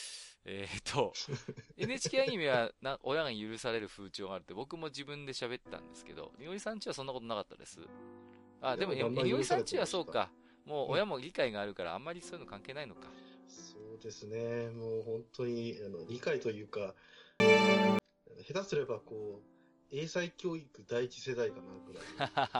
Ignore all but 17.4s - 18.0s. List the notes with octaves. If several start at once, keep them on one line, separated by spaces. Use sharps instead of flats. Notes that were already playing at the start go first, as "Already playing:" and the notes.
Already playing: A2 G3 A4 D5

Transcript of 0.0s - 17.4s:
えーと、NHK アニメはな親が許される風潮があるって僕も自分で喋ったんですけど、みおりさんちはそんなことなかったです。あ、でも、えでもあんまりみおりさんちはそうか。もう親も理解があるから、あんまりそういうの関係ないのか。そうですね。もう本当に、あの、理解というか、